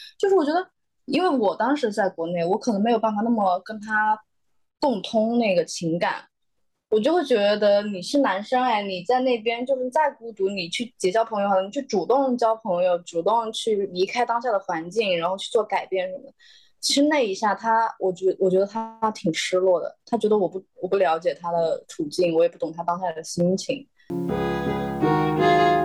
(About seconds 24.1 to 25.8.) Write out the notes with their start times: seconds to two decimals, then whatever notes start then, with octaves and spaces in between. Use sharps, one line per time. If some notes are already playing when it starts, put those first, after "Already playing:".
Already playing: C#3 F3
24.29 C#2 G#4 B4
24.66 C#2
25.02 D#3 F#4 A#4
25.38 F#3 F4 G#4